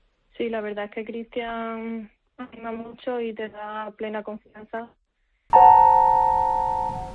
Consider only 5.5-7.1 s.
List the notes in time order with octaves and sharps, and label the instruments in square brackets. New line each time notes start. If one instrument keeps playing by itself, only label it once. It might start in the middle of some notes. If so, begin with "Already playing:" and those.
[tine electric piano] C5 F#5 A5 A#5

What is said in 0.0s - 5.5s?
Sí, la verdad es que Cristian anima mucho y te da plena confianza